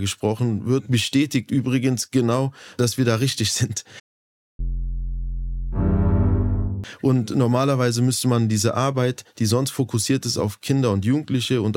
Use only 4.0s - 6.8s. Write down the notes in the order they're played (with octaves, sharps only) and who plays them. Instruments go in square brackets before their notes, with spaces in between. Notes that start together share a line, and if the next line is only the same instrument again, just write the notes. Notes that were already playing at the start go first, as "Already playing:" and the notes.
[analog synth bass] F1
[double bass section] E2 G2